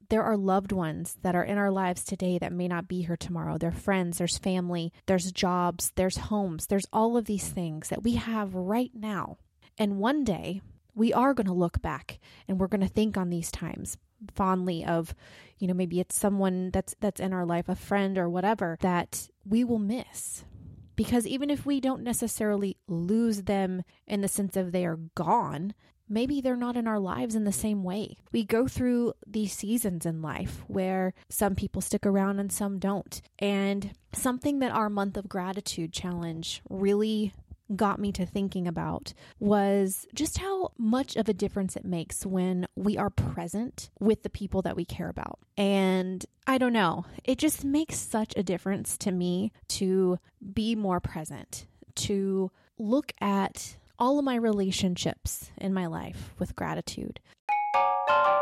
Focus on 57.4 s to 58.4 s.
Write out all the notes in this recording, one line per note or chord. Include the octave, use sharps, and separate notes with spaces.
G#5 C#7
C#5 F#5 G#5 A#5 D6
D5 A5 C6 F6
D5 G5 D6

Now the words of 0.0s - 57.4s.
There are loved ones that are in our lives today that may not be here tomorrow. There are friends, there's family, there's jobs, there's homes, there's all of these things that we have right now. And one day, we are going to look back and we're going to think on these times fondly of you know maybe it's someone that's that's in our life a friend or whatever that we will miss because even if we don't necessarily lose them in the sense of they are gone maybe they're not in our lives in the same way. We go through these seasons in life where some people stick around and some don't. And something that our month of gratitude challenge really got me to thinking about was just how much of a difference it makes when we are present with the people that we care about. And I don't know, it just makes such a difference to me to be more present, to look at all of my relationships in my life with gratitude,